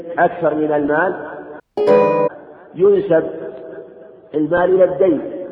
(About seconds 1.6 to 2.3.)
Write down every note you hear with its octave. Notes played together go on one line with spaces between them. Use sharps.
G#4
F2 D#3 G#3 D4 B4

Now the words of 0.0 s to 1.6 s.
أكثر من المال